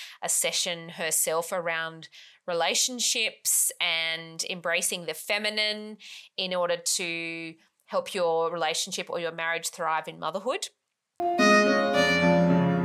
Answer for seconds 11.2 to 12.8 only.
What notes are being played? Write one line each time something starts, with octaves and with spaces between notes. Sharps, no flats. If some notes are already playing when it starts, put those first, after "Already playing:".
Already playing: F4
G#3 D#5
C#4
F2 D5
F3
C#3